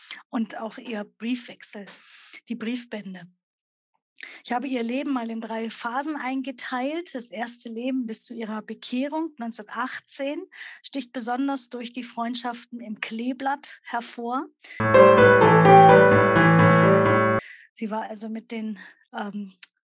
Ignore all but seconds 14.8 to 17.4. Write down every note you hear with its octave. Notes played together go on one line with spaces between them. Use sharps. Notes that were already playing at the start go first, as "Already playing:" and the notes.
Already playing: A2
G3 C5
A2 B4
E3 A4
A2 G4
G3 B4
A2
E3
A2
G3
A2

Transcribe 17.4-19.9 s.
Sie war also mit den ähm,